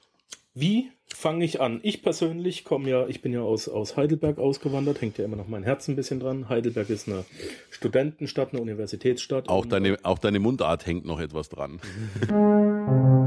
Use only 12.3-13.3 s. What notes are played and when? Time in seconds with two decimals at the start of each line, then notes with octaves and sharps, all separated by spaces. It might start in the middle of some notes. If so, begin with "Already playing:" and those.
Already playing: G#3
12.87 C3
13.03 C3